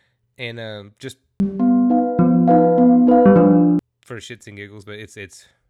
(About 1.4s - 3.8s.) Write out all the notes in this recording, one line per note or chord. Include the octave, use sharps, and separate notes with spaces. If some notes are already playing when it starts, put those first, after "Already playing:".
Already playing: G3
B3
D#4 B4 F5
F3 B3
D#4 B4 F5
B3
D#4 B4 F5
G3
F3 D4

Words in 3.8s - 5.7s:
for shits and giggles. But it's it's